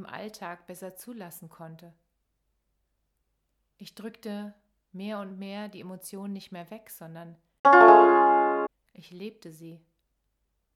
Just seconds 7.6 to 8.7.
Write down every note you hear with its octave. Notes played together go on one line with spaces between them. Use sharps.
C#4
F4
A3
G#3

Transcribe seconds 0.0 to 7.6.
Alltag besser zulassen konnte. Ich drückte mehr und mehr die Emotionen nicht mehr weg, sondern